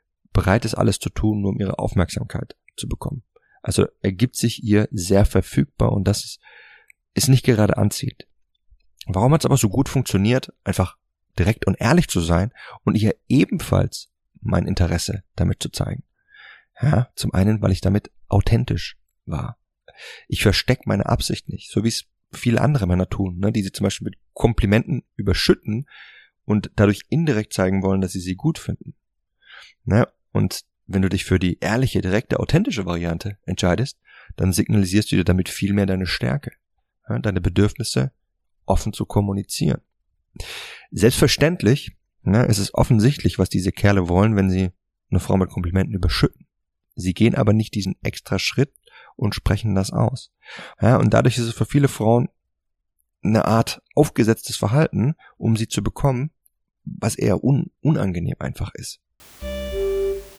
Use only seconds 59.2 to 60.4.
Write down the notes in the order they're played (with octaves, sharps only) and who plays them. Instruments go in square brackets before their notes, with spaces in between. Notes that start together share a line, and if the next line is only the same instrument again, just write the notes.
[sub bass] C2 [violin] D5
[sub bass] G1 [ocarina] G4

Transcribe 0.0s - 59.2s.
bereit ist, alles zu tun, nur um ihre Aufmerksamkeit zu bekommen. Also er gibt sich ihr sehr verfügbar und das ist ist nicht gerade anziehend. Warum hat es aber so gut funktioniert, einfach direkt und ehrlich zu sein und ihr ebenfalls mein Interesse damit zu zeigen? Ja, zum einen, weil ich damit authentisch war. Ich verstecke meine Absicht nicht, so wie es viele andere Männer tun, ne, die sie zum Beispiel mit Komplimenten überschütten und dadurch indirekt zeigen wollen, dass sie sie gut finden. Ne? Und wenn du dich für die ehrliche, direkte, authentische Variante entscheidest, dann signalisierst du dir damit viel mehr deine Stärke deine Bedürfnisse offen zu kommunizieren. Selbstverständlich ist es offensichtlich, was diese Kerle wollen, wenn sie eine Frau mit Komplimenten überschütten. Sie gehen aber nicht diesen extra Schritt und sprechen das aus. Ja, und dadurch ist es für viele Frauen eine Art aufgesetztes Verhalten, um sie zu bekommen, was eher un unangenehm einfach ist.